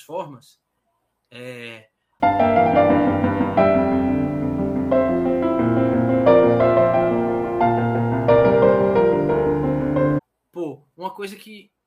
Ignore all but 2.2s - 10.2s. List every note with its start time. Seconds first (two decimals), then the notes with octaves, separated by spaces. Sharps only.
2.22 G2 F5 A5
2.39 A#3 E5 G5
2.56 E3 F5
2.66 G5
2.73 G2 D5 F5
2.90 G2
3.07 G2
3.24 G2
3.40 G2
3.57 G3 E5 G5
3.74 F2
3.91 F2
4.08 D3
4.24 F2
4.42 F2
4.58 G3
4.75 F2
4.91 C4 C5 E5
5.08 F3
5.25 C4
5.42 E4
5.59 A#2
5.77 C4
5.93 A#2
6.09 C4
6.26 F3 A#4 D5
6.43 A#2
6.60 F4 C5 E5
6.77 F3 C5 E5
6.94 F3 E5 G5
7.11 A#3
7.27 F4
7.44 F4
7.60 A#2 F5 A5
7.78 A#2
7.95 A#2
8.12 C2
8.28 C2 A#4 D5
8.45 G3 A#4
8.62 G3 C5
8.79 G3
8.95 F3 A#4
9.12 D3 A#4
9.29 D2 A#4
9.46 D3
9.63 C4
9.80 D3
9.96 D3 C5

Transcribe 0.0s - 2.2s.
formas, é,